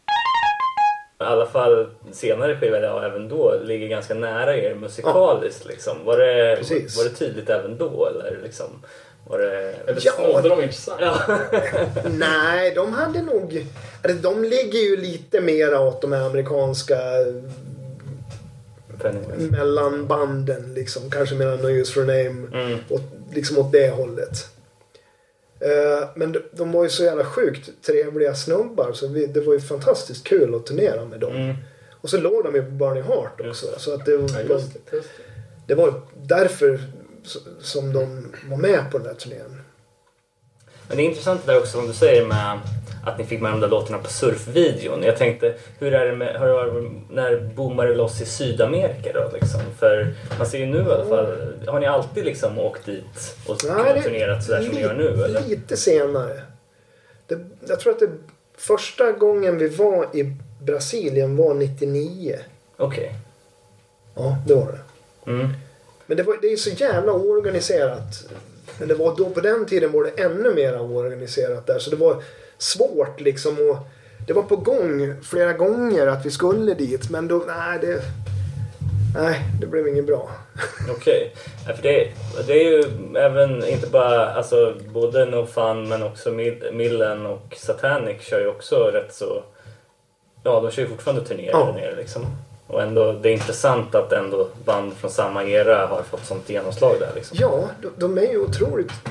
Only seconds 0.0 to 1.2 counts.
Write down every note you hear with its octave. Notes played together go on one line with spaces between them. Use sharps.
G#5
A#5
C6
A#5
G#5
C6
G#5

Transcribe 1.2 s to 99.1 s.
i alla fall senare skivor, ja, även då, ligger ganska nära er musikaliskt. Liksom. Var, det, Precis. var det tydligt även då? Eller liksom, var det... Eller Ja. snodde de inte sant? Ja. Nej, de hade nog... Eller de ligger ju lite mera åt de här amerikanska mellan banden liksom. Kanske mellan No Use for a Name. Mm. Åt, liksom åt det hållet. Eh, men de, de var ju så jävla sjukt trevliga snubbar så vi, det var ju fantastiskt kul att turnera med dem. Mm. Och så låg de ju på Burning Heart också. Så att det, Ja, var, just det, just det. det var därför som de var med på den där turnén. Men det är intressant det där också som du säger med att ni fick med de där låtarna på surfvideon. Jag tänkte, hur är det med, hur när boomar det loss i Sydamerika då liksom? För man ser ju nu i alla fall, har ni alltid liksom åkt dit och Nej, turnerat sådär som ni gör nu eller? Lite senare. Det, jag tror att det första gången vi var i Brasilien var 99. Okej. Ja, det var det. Mm. Men det, var, det är så jävla oorganiserat. Men det var då på den tiden var det ännu mer oorganiserat där. Så det var svårt liksom och Det var på gång flera gånger att vi skulle dit men då, nej det... Nej, det blev inget bra. Okej. Ja, för det, det är ju även, inte bara, alltså både No Fun men också Mil- Millen och Satanic kör ju också rätt så... Ja, de kör ju fortfarande turnéer Ja. där nere liksom. Och ändå, det är intressant att ändå band från samma era har fått sånt genomslag där liksom. Ja, de, de är ju otroligt